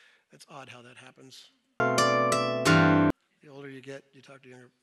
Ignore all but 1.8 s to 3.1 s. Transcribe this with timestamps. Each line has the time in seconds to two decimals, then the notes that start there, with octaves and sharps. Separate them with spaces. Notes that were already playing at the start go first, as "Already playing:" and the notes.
Already playing: B2 A3 C4 F5
1.98 D5
2.32 E5
2.65 G2 E3 G3 C4 F5